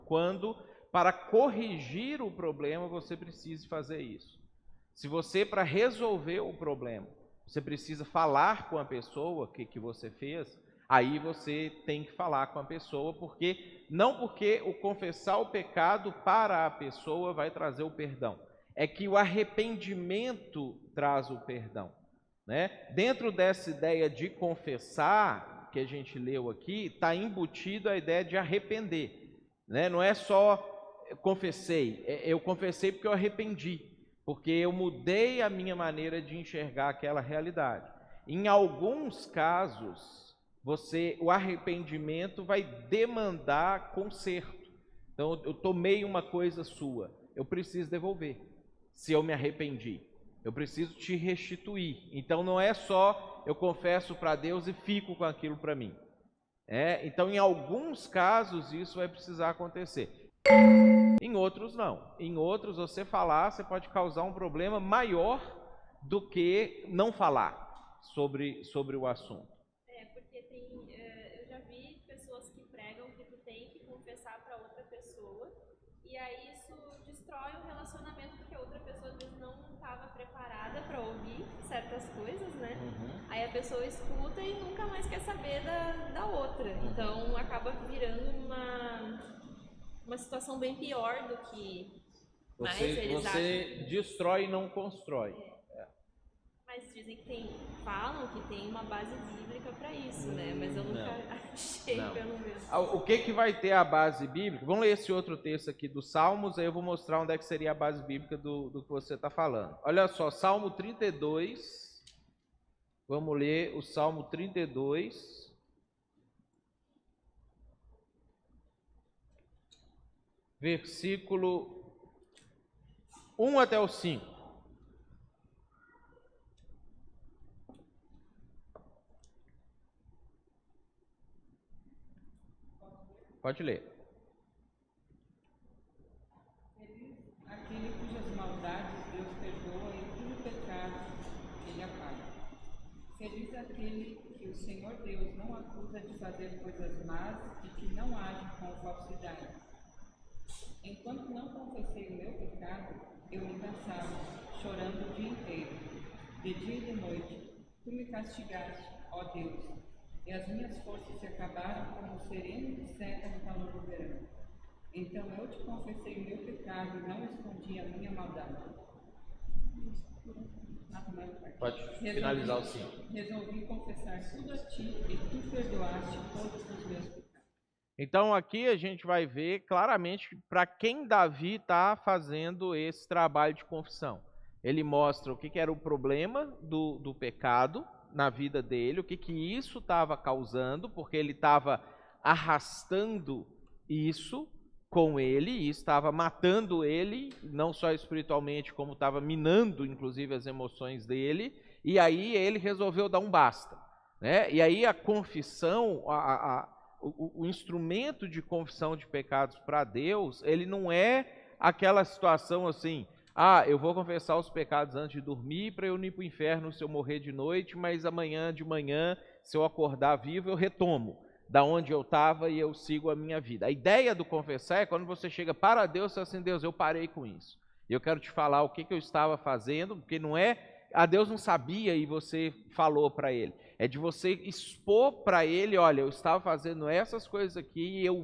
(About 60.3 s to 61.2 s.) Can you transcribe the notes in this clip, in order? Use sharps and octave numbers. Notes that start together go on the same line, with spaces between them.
A3 C5 C#5